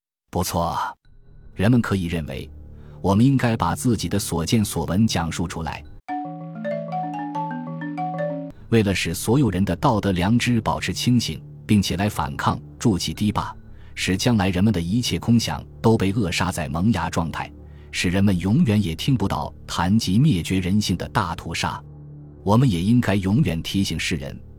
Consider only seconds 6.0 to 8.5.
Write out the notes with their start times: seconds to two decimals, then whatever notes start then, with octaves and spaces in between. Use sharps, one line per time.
6.08 D4 F#5
6.25 E3
6.41 E3
6.55 A3
6.65 D5
6.71 E3 E5
6.88 E3 F#5
7.03 D4
7.14 G#5
7.19 D4
7.35 E3 A5
7.51 B3
7.67 E3
7.81 D4
7.98 E3 F#5
8.14 E3 D5
8.30 C#4